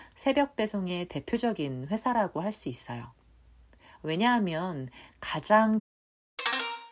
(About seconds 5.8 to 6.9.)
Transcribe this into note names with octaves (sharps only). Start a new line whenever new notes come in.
C5
A#3
C4
A#4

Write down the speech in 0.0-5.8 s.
새벽 배송의 대표적인 회사라고 할수 있어요. 왜냐하면 가장